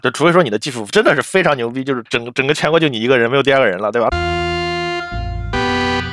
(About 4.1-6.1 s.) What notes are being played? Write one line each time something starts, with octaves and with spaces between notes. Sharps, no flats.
E2 F4
A1 F2
F2 B2 B3 G4